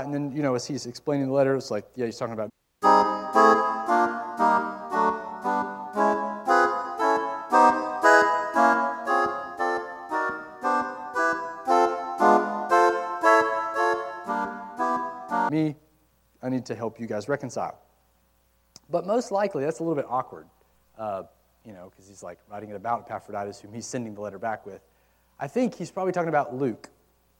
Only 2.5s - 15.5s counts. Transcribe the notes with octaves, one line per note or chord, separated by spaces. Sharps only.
G3 C4 D#4 G#4
A3 C4 E4 G#4
A#3 D4 F4
G3 A#3 D#4 G4
F#3 A3 D4 F#4
G3 B3 D4
G#3 C#4 E4
C4 F4 G#4 B4
C#4 E4 A4
B3 D#4 G4 C5
E4 G#4 B4 D#5
A#3 C#4 E4
C4 F4 G#4 C#5
C4 F4 A4 D5
D#4 F#4 A#4 D5
B3 D4 G4 C5
E4 G4 B4
C4 F4 A4
G#3 B3 D4 F4
F4 A4 C5
E4 A4 C#5 E5
F4 A4 C#5
G3 A#3 D4
B3 E4 G4
F#3 A#3 D4